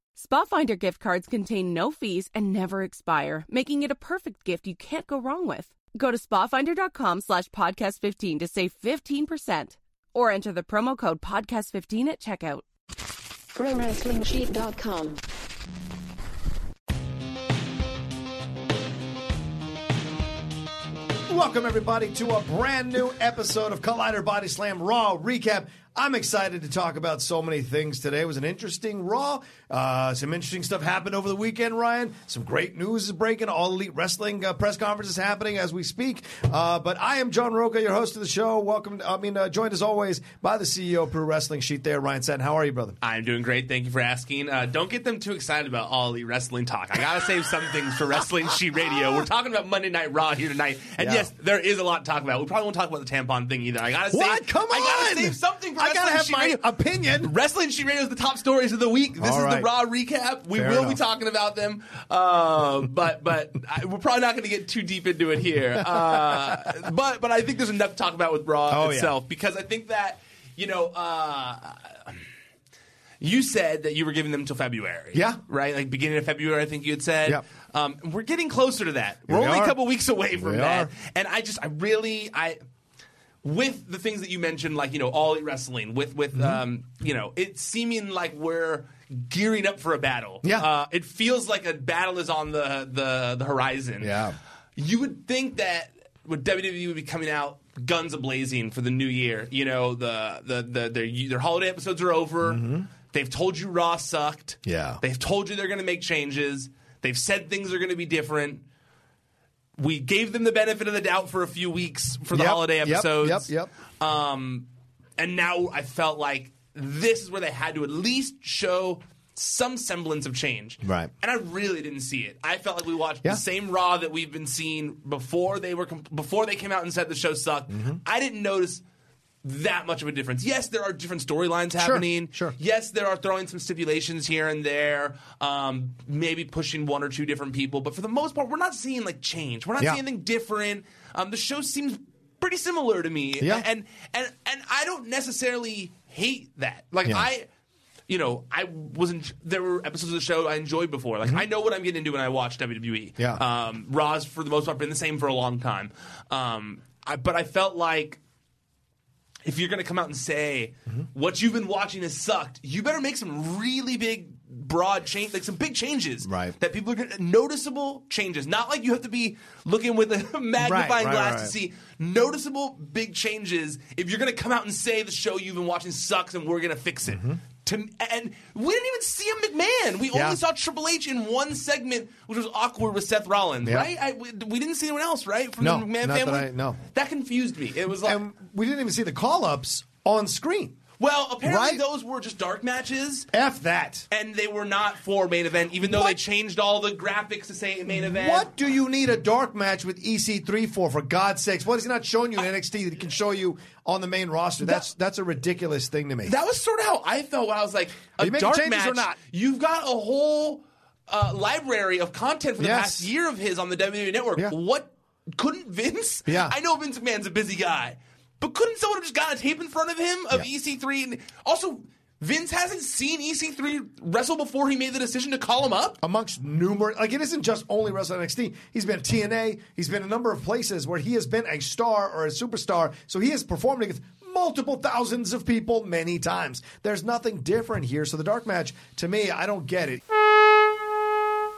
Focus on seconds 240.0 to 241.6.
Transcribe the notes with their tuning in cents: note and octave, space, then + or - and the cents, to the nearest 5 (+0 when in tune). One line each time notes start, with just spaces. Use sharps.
G#4 +45
G#4 +35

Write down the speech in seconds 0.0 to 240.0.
Spa Finder gift cards contain no fees and never expire, making it a perfect gift you can't go wrong with. Go to spafinder.com slash podcast15 to save 15% or enter the promo code podcast15 at checkout. ProWrestlingSheet.com. Welcome, everybody, to a brand new episode of Collider Body Slam Raw Recap. I'm excited to talk about so many things today. It was an interesting Raw. Uh, some interesting stuff happened over the weekend, Ryan. Some great news is breaking. All Elite Wrestling uh, press conference is happening as we speak. Uh, but I am John Rocha, your host of the show. Welcome. I mean, uh, joined as always by the CEO of Pro Wrestling Sheet there, Ryan Satin. How are you, brother? I'm doing great. Thank you for asking. Uh, don't get them too excited about All Elite Wrestling talk. I got to save some things for Wrestling Sheet Radio. We're talking about Monday Night Raw here tonight. And Yeah. yes, there is a lot to talk about. We probably won't talk about the tampon thing either. I got to What? save. Come I got on! to save something for I gotta have my opinion. Wrestling Sheet Radio is the top stories of the week. This All is right. the Raw recap. We Fair will be talking about them, uh, but but I, we're probably not going to get too deep into it here. Uh, but but I think there's enough to talk about with Raw Oh, yeah. itself because I think that you know. Uh, you said that you were giving them till February. Yeah. Right? Like beginning of February, I think you had said. Yep. Um, we're getting closer to that. We're we only are. a couple weeks away from We that. are. And I just, I really, I, with the things that you mentioned, like, you know, all wrestling, with, with, Mm-hmm. um, you know, it seeming like we're gearing up for a battle. Yeah. Uh, it feels like a battle is on the, the, the horizon. Yeah. You would think that would WWE would be coming out guns ablazing for the new year. You know, the the the their, their holiday episodes are over. They've told you Raw sucked. Mm-hmm. Yeah. They've told you they're going to make changes. They've said things are going to be different. We gave them the benefit of the doubt for a few weeks for the Yep, holiday episodes. yep, yep. Um, and now I felt like this is where they had to at least show some semblance of change. Right. And I really didn't see it. I felt like we watched Yeah. the same Raw that we've been seeing before they were before they came out and said the show sucked. Mm-hmm. I didn't notice that much of a difference. Yes, there are different storylines happening. sure. sure. Yes, there are throwing some stipulations here and there, um, maybe pushing one or two different people. But for the most part, we're not seeing like change. We're not Yeah. seeing anything different. Um, the show seems pretty similar to me. Yeah. And and and I don't necessarily hate that. Like Yeah. I you know, I wasn't. There were episodes of the show I enjoyed before. Like I know what I'm getting into when I watch WWE. Mm-hmm. Yeah. Um, Raw's for the most part been the same for a long time. Um, I, but I felt like if you're going to come out and say Mm-hmm. what you've been watching has sucked, you better make some really big, broad change, like some big changes, Right. That people are going to noticeable changes. Not like you have to be looking with a magnifying right, glass right. to see noticeable big changes. If you're going to come out and say the show you've been watching sucks and we're going to fix it. To, and we didn't even see a McMahon. We. Yeah. only saw Triple H in one segment, which was awkward with Seth Rollins, Yeah. right? I, we, we didn't see anyone else, right? From No, the McMahon not that family. I- no. that confused me. It was like, and we didn't even see the call ups on screen. Well, apparently Right? those were just dark matches. F that. And they were not for main event, even though they changed all the graphics to say main event. What do you need a dark match with EC3 for? For God's sakes, what is he not showing you in NXT that he can show you on the main roster? That's that's a ridiculous thing to me. That was sort of how I felt when I was like, a dark changes match. or not? You've got a whole uh, library of content for the Yes. past year of his on the WWE Network. Yeah. What couldn't Vince? Yeah. I know Vince McMahon's a busy guy, but couldn't someone have just got a tape in front of him of Yeah. EC3? And also, Vince hasn't seen EC3 wrestle before he made the decision to call him up. amongst numerous like it isn't just only wrestling NXT. He's been at TNA. He's been a number of places where he has been a star or a superstar. So he has performed against multiple thousands of people many times. There's nothing different here. So the dark match, to me, I don't get it.